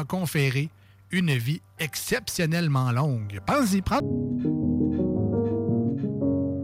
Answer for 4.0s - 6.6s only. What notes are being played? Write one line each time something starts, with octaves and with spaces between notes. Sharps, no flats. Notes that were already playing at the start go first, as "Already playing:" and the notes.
Already playing: G#2 C#3 G#3
E2
E2
D#3
E1
D#3
F#3
G#2
A#3
E4
A#2
C#3
G#3
F#2